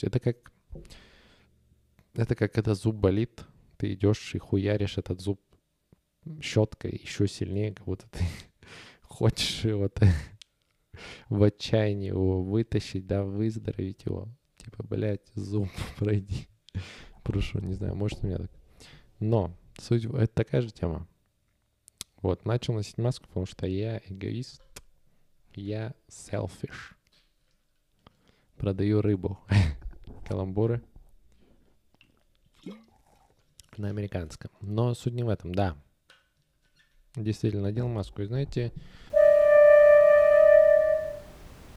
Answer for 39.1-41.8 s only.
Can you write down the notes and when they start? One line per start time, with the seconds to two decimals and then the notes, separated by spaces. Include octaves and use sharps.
39.14 D5 D#5